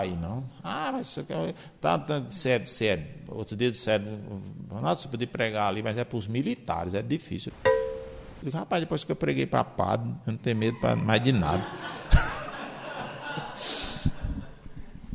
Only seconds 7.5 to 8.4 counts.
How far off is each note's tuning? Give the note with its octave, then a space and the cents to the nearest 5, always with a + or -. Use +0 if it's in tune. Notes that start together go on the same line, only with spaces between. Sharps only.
A4 +35 C5 +0 B5 +0